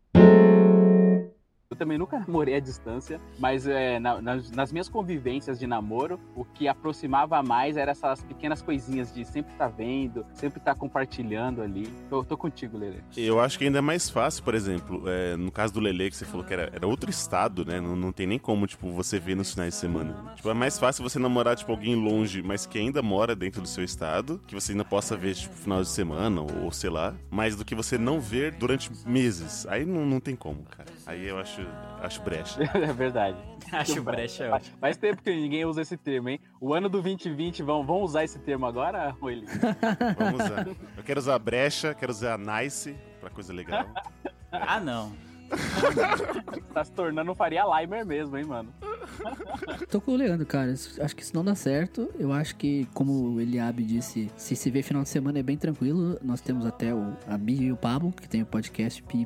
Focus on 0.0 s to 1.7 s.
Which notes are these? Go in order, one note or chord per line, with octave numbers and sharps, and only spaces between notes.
F#3 G#3 A3 C4